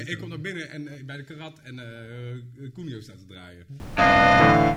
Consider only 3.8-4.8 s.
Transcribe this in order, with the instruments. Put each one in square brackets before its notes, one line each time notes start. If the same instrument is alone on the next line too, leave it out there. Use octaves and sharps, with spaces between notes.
[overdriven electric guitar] C2 F#2 [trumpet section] D4 B4 D#5 [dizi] F5
[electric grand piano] A2 D3 E3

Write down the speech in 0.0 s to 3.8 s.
ik kom naar binnen en eh, bij de karat en eh Cunio staat te draaien.